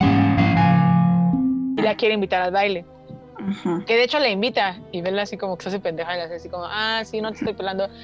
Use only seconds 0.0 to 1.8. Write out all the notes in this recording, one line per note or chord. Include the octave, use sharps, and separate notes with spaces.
G#2 E3 G3 A#3 C#4 F#5
G#2 E3 F3 A#3 F5
A2 C#3 F3 G#5
C4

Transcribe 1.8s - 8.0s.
y la quiere invitar al baile. Ajá. Que de hecho la invita y Bella así como que se hace pendeja y le hace así como, ah, sí, no te estoy pelando.